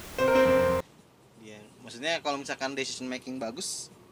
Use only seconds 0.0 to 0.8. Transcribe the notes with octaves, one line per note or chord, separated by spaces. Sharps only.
C3 C5
A#4
C4 C5
F2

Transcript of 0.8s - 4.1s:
dia maksudnya kalau misalkan decision making bagus